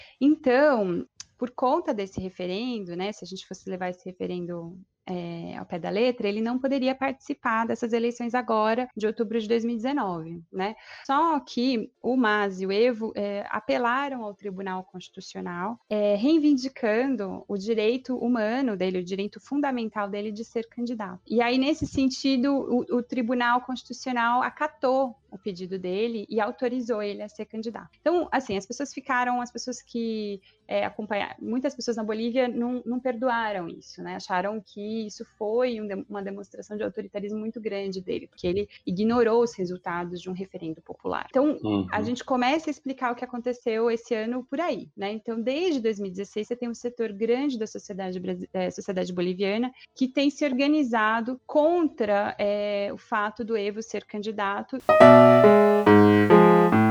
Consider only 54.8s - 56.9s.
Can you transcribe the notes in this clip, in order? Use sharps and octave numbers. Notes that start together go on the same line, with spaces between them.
D#5
B2 D5 E5
G#3
G#2
F3 G#3
A2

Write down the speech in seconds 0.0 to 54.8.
Então, por conta desse referendo, né, se a gente fosse levar esse referendo é, ao pé da letra, ele não poderia participar dessas eleições agora, de outubro de 2019, né? Só que o MAS e o EVO é, apelaram ao Tribunal Constitucional, é, reivindicando o direito humano dele, o direito fundamental dele de ser candidato. E aí, nesse sentido, o, o Tribunal Constitucional acatou o pedido dele e autorizou ele a ser candidato. Então, assim, as pessoas ficaram, as pessoas que é, acompanharam, muitas pessoas na Bolívia não, não perdoaram isso, né? Acharam que isso foi um, uma demonstração de autoritarismo muito grande dele, porque ele ignorou os resultados de um referendo popular. Então, uhum. a gente começa a explicar o que aconteceu esse ano por aí, né? Então, desde 2016, você tem um setor grande da sociedade, é, sociedade boliviana que tem se organizado contra é, o fato do Evo ser candidato